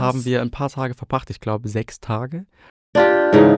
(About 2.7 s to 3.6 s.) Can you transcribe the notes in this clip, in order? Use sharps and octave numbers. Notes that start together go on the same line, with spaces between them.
D4 F4 G4
G#2 C#3 E3 D#4